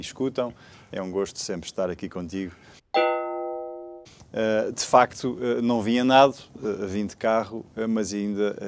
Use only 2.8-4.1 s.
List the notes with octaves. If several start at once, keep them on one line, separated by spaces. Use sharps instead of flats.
F4 B4 D#5 G5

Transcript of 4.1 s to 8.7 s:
Uh, de facto, uh, não vim a nado, uh, vim de carro, mas ainda.